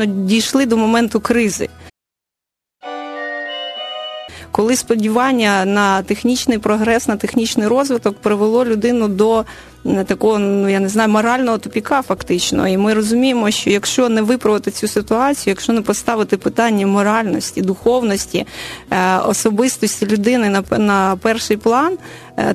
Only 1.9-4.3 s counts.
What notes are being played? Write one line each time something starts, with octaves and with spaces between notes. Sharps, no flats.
D4 B4 F#5 G5
F5 A#6
C5 F#7
D#5 F#5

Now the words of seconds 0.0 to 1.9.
дійшли до моменту кризи,